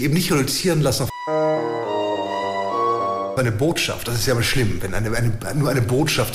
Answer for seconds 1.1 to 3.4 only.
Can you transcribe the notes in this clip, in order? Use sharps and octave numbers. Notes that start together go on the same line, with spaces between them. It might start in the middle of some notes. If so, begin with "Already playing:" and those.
Already playing: B5
D#3
A#2
G#2 A#5
G2
B5
G2
A#2 C#6
G2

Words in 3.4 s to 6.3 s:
eine Botschaft. Das ist ja mal schlimm, wenn eine, eine, nur eine Botschaft